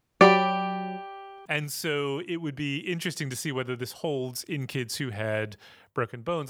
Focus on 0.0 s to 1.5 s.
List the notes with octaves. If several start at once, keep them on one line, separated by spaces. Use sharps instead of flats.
F#3 G4 D5 B5 D6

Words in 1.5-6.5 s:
And so it would be interesting to see whether this holds in kids who had broken bones.